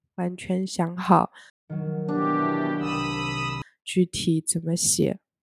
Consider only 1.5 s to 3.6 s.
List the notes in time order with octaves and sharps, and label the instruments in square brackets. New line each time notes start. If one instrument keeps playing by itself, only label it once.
[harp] D#3 F#3
[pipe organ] B2 E3 G4 [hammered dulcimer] D4
[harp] C2 [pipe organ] B5 D#6 E6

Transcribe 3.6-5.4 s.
具体怎么写。